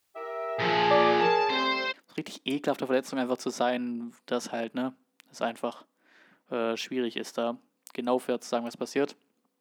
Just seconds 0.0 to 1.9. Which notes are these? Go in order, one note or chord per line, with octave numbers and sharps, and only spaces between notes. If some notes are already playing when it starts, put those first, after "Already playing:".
G4 A#4 E5
A#2 F3 G#4
D5
C#4 A#4 A5
G3 A3 C4 C5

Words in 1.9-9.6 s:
richtig ekelhafte Verletzung einfach zu sein, dass halt, ne, es einfach äh, schwierig ist, da genau fair zu sagen, was passiert.